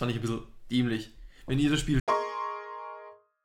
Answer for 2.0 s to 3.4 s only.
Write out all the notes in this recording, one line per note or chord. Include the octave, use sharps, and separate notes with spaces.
G#4 A#4 D#5 C6 C#6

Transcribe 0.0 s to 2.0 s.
fand ich ein bisschen dämlich. Wenn ihr das Spiel